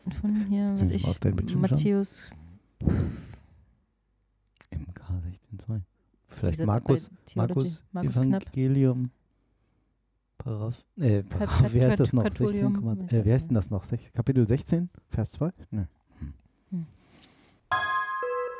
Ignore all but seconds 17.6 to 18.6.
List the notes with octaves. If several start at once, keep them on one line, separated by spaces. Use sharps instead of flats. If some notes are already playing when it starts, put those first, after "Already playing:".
C6 D#6 G#6
B4 E6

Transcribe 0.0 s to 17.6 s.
von hier, was ich auf? Matthäus, MK 16,2. Vielleicht Markus, Markus, Markus Knapp. Paraph, äh, Paraph, wer ist das noch? Katolium, 16, weiß äh, ist nicht. denn das noch? Sech- Kapitel 16, Vers 2? Ne. Hm.